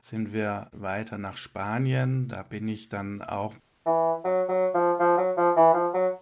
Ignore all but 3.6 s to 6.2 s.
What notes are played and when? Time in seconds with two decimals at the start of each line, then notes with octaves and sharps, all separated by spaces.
3.86 E3
4.25 F#3
4.49 F#3
4.74 F3
5.00 F3
5.18 F#3
5.37 F3
5.56 E3
5.74 F3
5.94 F#3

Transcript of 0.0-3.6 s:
sind wir weiter nach Spanien. Da bin ich dann auch ein